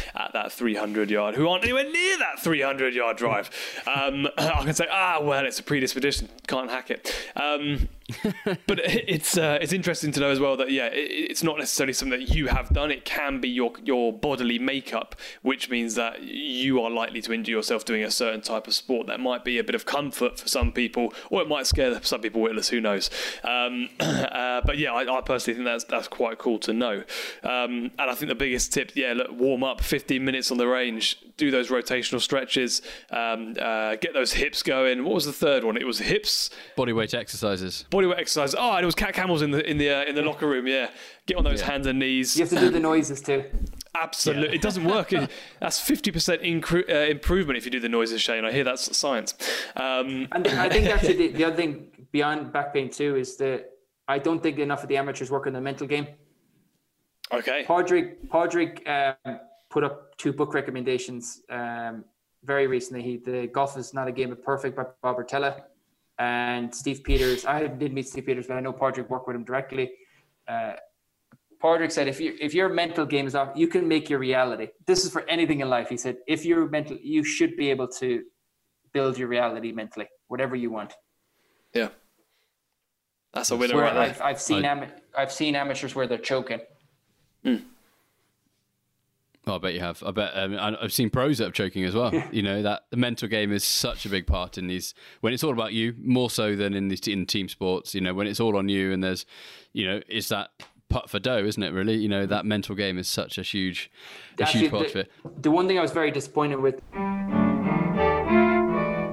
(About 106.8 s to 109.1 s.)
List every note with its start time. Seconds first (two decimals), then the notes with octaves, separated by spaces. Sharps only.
106.94 G3
107.29 F#2 C#3 A3 D4
107.62 D#3 F3 G3 A3
107.96 D#2 G4 A4 D5
108.26 A3 E4 F4
108.69 E3 G#3 A3 F#4 D5